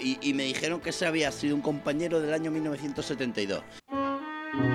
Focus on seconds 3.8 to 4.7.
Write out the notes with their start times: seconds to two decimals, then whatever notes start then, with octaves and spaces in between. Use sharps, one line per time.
3.90 C#4
4.24 D#4
4.53 C#3
4.58 B2